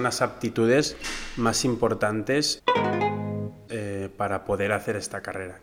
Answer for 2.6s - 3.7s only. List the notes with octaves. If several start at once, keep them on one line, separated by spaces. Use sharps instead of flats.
B4
G#2 D#3 G#3 B3 A#4
F#4
F4
G#4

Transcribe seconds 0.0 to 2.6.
las aptitudes más importantes